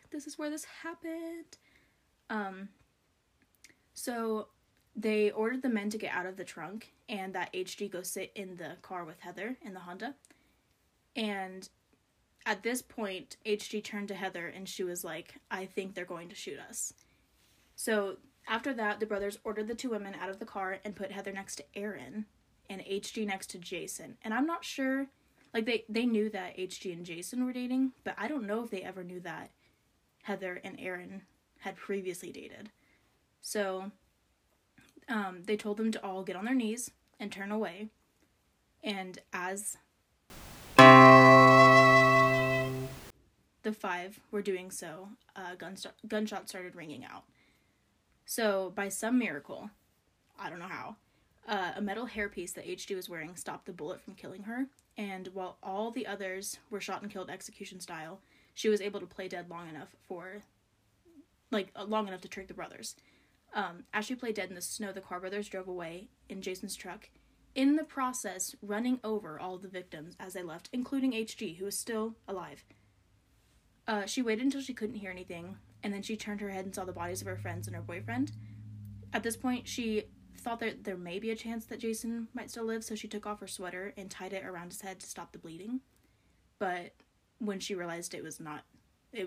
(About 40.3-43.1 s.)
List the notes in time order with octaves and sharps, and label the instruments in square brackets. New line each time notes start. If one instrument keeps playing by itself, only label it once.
[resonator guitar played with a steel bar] C3 [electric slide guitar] C5 [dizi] E5 [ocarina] C#6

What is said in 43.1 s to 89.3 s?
the five were doing so, uh, gun gunshots started ringing out. So, by some miracle, I don't know how, uh, a metal hairpiece that HG was wearing stopped the bullet from killing her. And while all the others were shot and killed execution style, she was able to play dead long enough for, like, uh, long enough to trick the brothers. Um, as she played dead in the snow, the Carr brothers drove away in Jason's truck, in the process running over all the victims as they left, including HG, who was still alive. Uh, she waited until she couldn't hear anything, and then she turned her head and saw the bodies of her friends and her boyfriend. At this point, she thought that there may be a chance that Jason might still live, so she took off her sweater and tied it around his head to stop the bleeding. But when she realized it was not, it